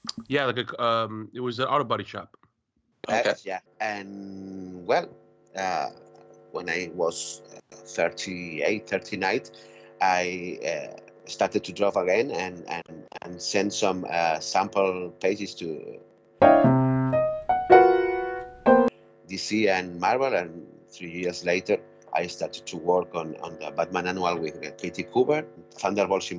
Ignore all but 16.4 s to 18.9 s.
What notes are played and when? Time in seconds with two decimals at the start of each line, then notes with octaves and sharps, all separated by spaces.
16.42 D4 E4 C#5 D#5 F5 G5
16.64 C3
17.13 D#5
17.49 F#5
17.70 F4 F#4 A#4 B4 F#5
18.66 A#3 B3 C5 G5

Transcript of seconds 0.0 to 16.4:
Yeah, like a, um, it was an auto body shop. Okay. Yeah. And well, uh, when I was uh, 38, 39, I uh, started to draw again and, and, and send some uh, sample pages to